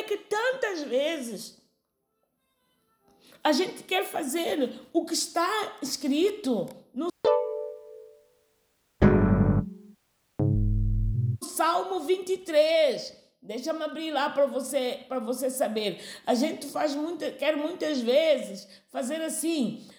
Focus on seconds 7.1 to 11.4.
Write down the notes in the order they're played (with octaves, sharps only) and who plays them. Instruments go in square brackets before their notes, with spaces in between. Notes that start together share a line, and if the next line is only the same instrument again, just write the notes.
[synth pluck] A4 B4 D5
[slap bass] G1 A2 D3 [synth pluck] F#3 G#3
[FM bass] G#2 [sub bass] C#3
[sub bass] E1
B2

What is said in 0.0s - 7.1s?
que tantas vezes a gente quer fazer o que está escrito no